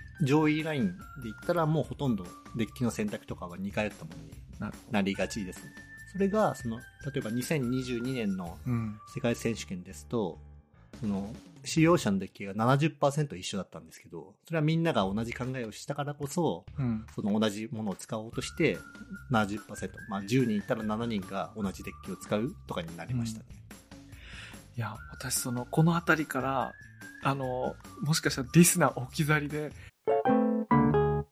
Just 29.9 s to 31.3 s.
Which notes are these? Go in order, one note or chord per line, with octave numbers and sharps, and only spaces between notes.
A4 C#5 F5
A3 C4 B4 G5
C#2 D3 A#3 B5
D2 G#4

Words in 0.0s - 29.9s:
上位ラインで言ったらもうほとんどデッキの選択とかは似通ったものになりがちですね。それが、その、例 えば2022年の 世界選手権ですと、その、使用者のデッキが70%一緒だったんですけど、それはみんなが同じ考えをしたからこそ、うん、その同じものを使おうとして 70%、まあ10人いたら7人が同じデッキを使うとかになりましたね。うん、いや、私その、この辺りから、あの、もしかしたらリスナー置き去りで